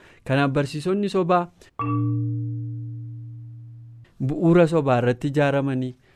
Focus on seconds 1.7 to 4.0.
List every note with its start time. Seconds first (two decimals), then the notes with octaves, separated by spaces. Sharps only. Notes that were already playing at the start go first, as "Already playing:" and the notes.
1.79 A#2 D4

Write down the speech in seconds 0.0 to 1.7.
Kanaaf barsiisonni sobaa